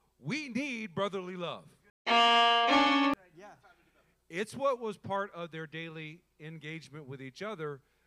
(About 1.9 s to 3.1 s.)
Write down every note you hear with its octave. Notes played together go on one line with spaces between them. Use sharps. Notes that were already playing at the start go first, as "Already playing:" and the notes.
A#3
C#4 D4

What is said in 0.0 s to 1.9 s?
we need brotherly love.